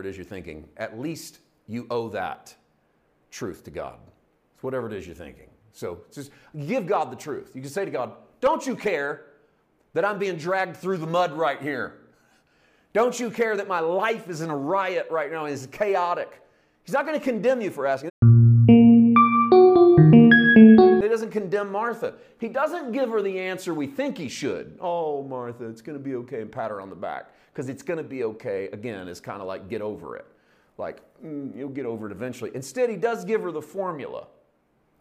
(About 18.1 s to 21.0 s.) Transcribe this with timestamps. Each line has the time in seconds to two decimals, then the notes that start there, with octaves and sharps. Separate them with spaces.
18.22 A#2
18.69 A#3
19.16 D6
19.52 F#4
19.76 F4
19.98 D#3
20.13 A#3
20.31 G#6
20.56 A3
20.78 F#4